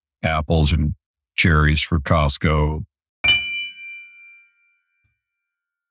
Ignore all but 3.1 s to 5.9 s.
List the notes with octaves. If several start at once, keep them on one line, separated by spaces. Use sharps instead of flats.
D7 F#7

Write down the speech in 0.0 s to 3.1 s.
apples and cherries for Costco,